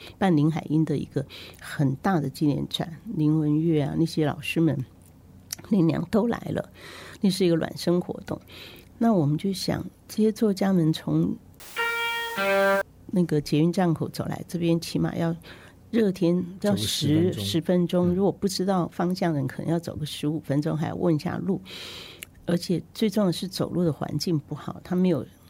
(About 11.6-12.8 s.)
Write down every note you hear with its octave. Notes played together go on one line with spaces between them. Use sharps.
A#4
G3